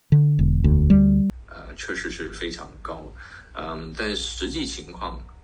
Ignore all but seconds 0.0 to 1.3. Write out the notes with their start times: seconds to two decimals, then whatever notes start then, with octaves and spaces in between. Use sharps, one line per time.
0.12 D3
0.39 E1
0.64 D2
0.90 G3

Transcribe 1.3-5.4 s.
呃，确实是非常高，嗯，但实际情况，